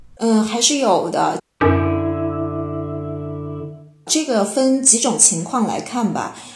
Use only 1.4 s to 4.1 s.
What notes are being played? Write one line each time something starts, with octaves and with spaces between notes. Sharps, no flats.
F#2 D3 E4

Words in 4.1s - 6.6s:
这个分几种情况来看吧。